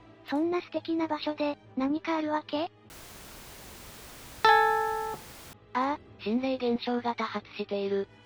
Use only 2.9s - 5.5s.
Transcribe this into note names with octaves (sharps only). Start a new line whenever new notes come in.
A4 G#5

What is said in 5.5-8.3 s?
ああ、心霊現象が多発している。